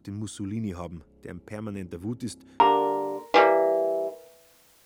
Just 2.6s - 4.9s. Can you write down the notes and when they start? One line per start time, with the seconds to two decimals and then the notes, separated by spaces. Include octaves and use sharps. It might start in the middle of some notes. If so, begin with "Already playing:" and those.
Already playing: D3 G3 A#3 A#4
3.34 E3 G3 A#3